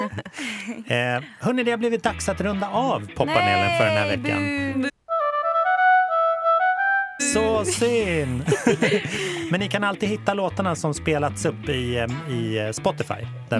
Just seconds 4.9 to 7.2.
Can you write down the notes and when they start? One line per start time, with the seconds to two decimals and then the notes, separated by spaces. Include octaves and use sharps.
5.10 E5
5.20 D5
5.32 D5
5.43 E5
5.54 E5
5.65 F#5
5.77 F#5
6.10 E5
6.43 E5
6.60 F#5
6.77 G5